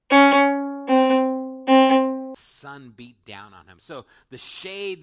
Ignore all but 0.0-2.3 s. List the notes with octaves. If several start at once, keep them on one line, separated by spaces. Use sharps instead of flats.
C#4
C4
C4